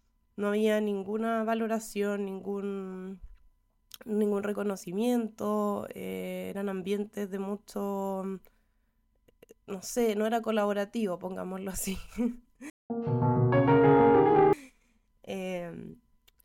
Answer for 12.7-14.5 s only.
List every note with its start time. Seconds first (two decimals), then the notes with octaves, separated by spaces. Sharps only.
12.90 A#3
13.07 B2
13.22 B2
13.36 B2
13.52 C#3 C#5
13.68 C#3 A#4
13.83 C#3 G#4
13.99 A#3
14.14 D#3 G4
14.26 G#4
14.31 D#3
14.36 G4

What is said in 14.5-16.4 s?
Em,